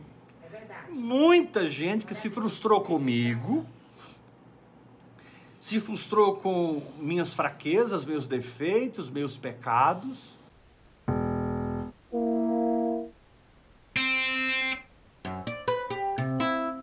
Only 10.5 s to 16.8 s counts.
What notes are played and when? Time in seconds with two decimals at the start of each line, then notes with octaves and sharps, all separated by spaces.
11.08 E1
12.13 A#3 E4
13.96 C4
15.25 F#2
15.47 D5
15.68 B4
15.90 G4
16.18 C3
16.40 E4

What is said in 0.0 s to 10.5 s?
Muita gente que se frustrou comigo, se frustrou com minhas fraquezas, meus defeitos, meus pecados.